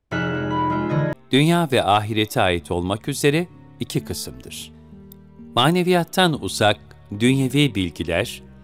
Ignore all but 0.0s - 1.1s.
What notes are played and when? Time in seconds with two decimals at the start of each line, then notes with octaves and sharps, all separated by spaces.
0.11 F1 D#4 G#4 E5 F6 F#6
0.35 G#3
0.50 B5
0.70 G#3 F4 E5
0.89 D3 E3 D#5 G#6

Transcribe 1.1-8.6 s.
dünya ve ahirete ait olmak üzere iki kısımdır. Maneviyattan uzak, dünyevi bilgiler,